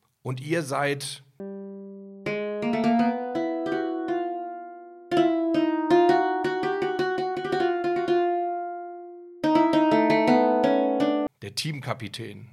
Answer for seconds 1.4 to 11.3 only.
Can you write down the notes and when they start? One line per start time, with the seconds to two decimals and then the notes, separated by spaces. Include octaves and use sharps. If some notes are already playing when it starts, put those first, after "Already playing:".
Already playing: G3
2.26 G#3
2.62 A#3
2.73 A3
2.84 A#3
2.99 B3
3.35 E4
3.66 G4
3.72 F#4
4.08 F4
5.11 F4
5.17 E4
5.54 D#4
5.90 F4
6.09 F#4
6.44 F#4
6.63 G4
6.82 F#4
6.99 F#4
7.18 F#4
7.37 F#4
7.44 G4
7.52 F#4
7.60 F4
7.84 F4
7.96 F#4
8.08 F4
9.44 D#4
9.55 E4
9.73 D#4
9.91 A3
10.10 A3
10.27 B3
10.64 C#4
11.00 D4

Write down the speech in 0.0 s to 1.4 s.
und ihr seid